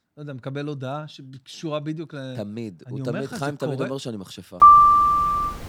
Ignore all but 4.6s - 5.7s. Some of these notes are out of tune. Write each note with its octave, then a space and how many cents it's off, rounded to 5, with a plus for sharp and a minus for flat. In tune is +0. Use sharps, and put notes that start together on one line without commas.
D6 +0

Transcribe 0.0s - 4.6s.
לא יודע, מקבל הודעה שקשורה בדיוק ל... תמיד. אני הוא אומר תמיד, חיים תמיד קורה- אומר שאני מכשפה.